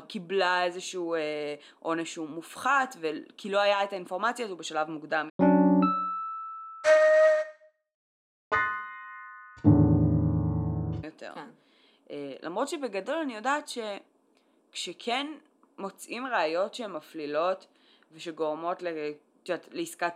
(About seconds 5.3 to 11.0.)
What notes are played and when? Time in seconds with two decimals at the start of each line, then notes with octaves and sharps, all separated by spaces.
5.39 F#3 C#4 D4
5.82 E6
6.85 D#5
8.52 C6 D#6 F#6 A6 A#6 C7
9.64 E2 A2 D3 D#3